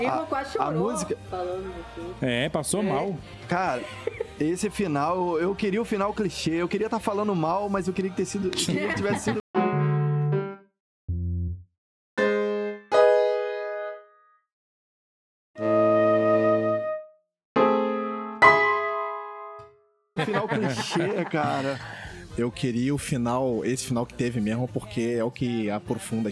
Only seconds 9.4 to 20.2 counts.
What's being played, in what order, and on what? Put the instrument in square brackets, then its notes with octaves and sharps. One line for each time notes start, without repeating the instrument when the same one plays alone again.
[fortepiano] F#3 G#3 F#4
[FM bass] D3
[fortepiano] G3
[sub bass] F2
[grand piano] G#3 C5 A6
G#4 B4 D#5
[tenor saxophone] A2 [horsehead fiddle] D#5
[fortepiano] A3 C4 G#4
[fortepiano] G#4 E5 B5 [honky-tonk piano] C6 B6